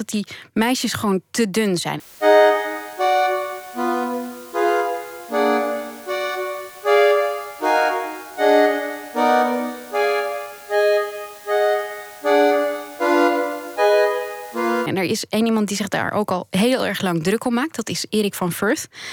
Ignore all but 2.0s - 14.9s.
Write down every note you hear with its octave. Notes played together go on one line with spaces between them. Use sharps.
D#4 G#4 D#5 F#5
F#4 D5 F#5
B3 F4 B4
F4 G#4 B4 F5
A#3 D4 G#4 D5 F#5
F#4 D5 F#5
G#4 D5 F5
D#4 F#4 A#4 F5 G#5
D4 G#4 D#5 F#5
B3 D#4 A#4 D5 F#5
G#4 D5 F5 G#5
G#4 D#5 G#5
G#4 D#5 F#5
D4 G#4 D5 F#5
D4 F4 B4 F5
G#4 B4 D#5 G#5
A#3 F4 B4 F5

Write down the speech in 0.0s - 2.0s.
dat die meisjes gewoon te dun zijn.